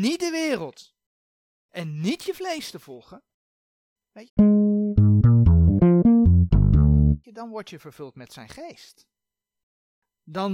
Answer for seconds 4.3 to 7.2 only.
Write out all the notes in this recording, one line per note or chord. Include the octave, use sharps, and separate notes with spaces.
G#3
G#2
A#2
E2
G2
F3
A#3
F2
G1
D2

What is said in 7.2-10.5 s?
je, dan word je vervuld met zijn geest. Dan